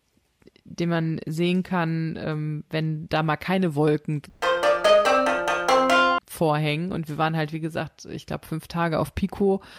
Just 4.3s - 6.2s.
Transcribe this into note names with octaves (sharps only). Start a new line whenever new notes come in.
F3 C5
F3 D5
G#3 D#5
C4 D5
F3
F3
C4
F4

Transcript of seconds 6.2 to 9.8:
vorhängen. Und wir waren halt, wie gesagt, ich glaube, fünf Tage auf Pico